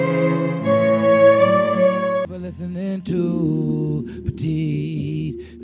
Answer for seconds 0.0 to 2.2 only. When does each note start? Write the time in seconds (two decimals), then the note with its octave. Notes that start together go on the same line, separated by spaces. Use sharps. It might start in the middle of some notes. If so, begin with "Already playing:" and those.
Already playing: C#3 E3 C5
0.62 A2 E3 C#5
1.00 C#5
1.37 A2 F#3 D5
1.75 C#5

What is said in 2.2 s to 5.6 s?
for listening to Petite